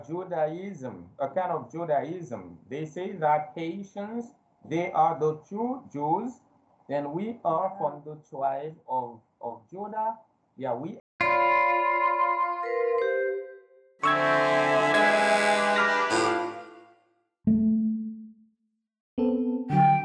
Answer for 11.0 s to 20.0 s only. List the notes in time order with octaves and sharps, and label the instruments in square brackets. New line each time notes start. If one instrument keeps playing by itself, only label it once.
[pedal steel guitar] F4 [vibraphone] C#5 D5 B5
[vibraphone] A#4 B4
G4 C5
[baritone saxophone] D3 [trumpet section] C4 [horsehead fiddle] E5 G#5 [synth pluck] C#6 E6 G#6
[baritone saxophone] G#3 [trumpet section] D4 G4 B4 [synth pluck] G#6
[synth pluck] B5 F6 A#6
[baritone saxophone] A2 [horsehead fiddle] F4 F5
[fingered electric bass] A3
[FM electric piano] B3 C4 A4
[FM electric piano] D3 F#3 [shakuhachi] G5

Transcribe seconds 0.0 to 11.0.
Judaism, a kind of Judaism. They say that Haitians, they are the true Jews, and we are from the tribe of, of Judah, yeah, we